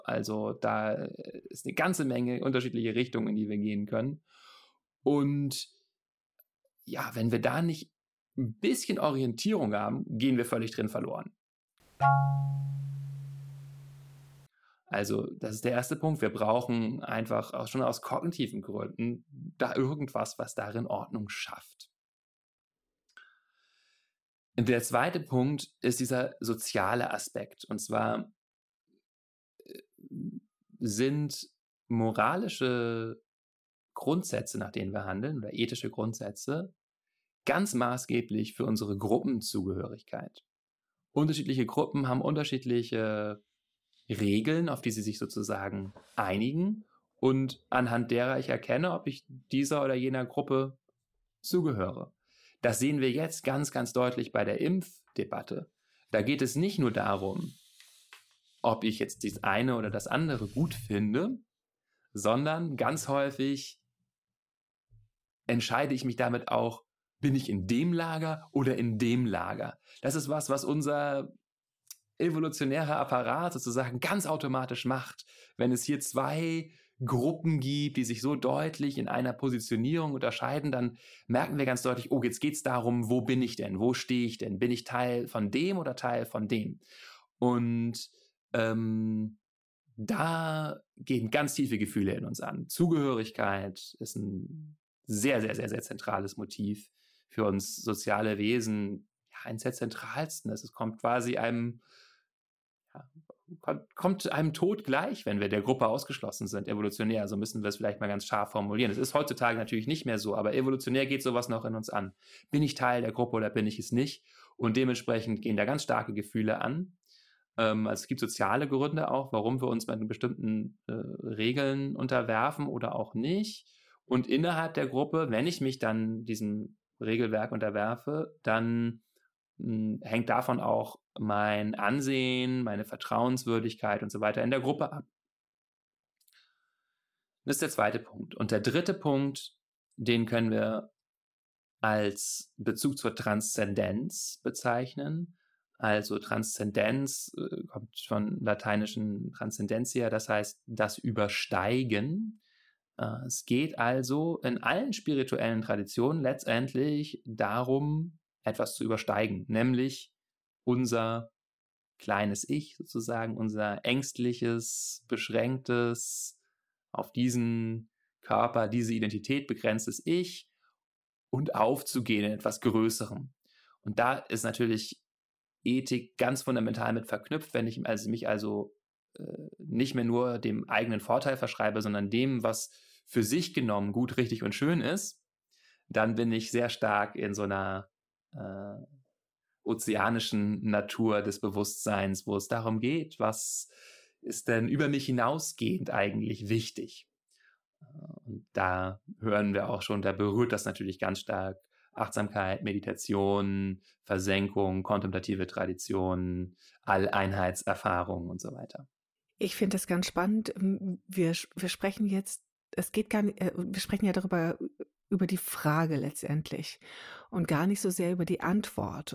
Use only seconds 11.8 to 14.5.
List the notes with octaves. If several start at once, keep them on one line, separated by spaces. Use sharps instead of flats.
C#3 F5 G#5 C#6 F6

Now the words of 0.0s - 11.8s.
Also da ist eine ganze Menge unterschiedliche Richtungen, in die wir gehen können. Und ja, wenn wir da nicht ein bisschen Orientierung haben, gehen wir völlig drin verloren.